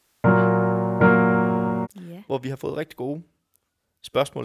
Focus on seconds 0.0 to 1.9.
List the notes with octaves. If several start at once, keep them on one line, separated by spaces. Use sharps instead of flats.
A#2 F#3 A#3 A#4
A#2 F#3 A#3 A#4